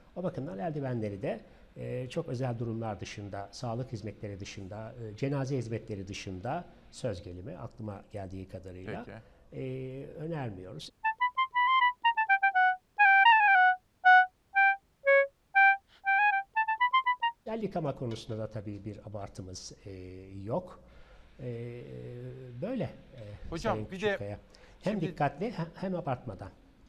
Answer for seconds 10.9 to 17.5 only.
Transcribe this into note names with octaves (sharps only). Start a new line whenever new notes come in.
A5
B5
C6
B5
C6
B5
A#5
A5
G5
G5
F#5
G#5
G5
A#5
A5
G#5
G5
F#5
F#5
G5
C#5
G5
G5
G#5
G5
A5
A5
B5
C6
B5
A#5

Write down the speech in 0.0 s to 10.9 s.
O bakımdan eldivenleri de e, çok özel durumlar dışında, sağlık hizmetleri dışında, e, cenaze hizmetleri dışında söz gelimi aklıma geldiği kadarıyla Peki. e, önermiyoruz.